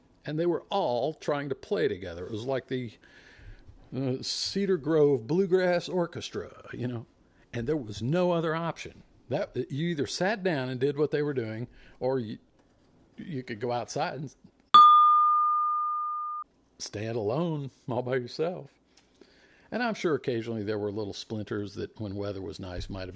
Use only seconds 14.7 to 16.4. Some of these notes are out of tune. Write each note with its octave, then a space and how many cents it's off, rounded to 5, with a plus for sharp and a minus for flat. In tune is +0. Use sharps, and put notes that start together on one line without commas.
D#6 -45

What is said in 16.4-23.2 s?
stand alone all by yourself. And I'm sure occasionally there were little splinters that, when weather was nice, might have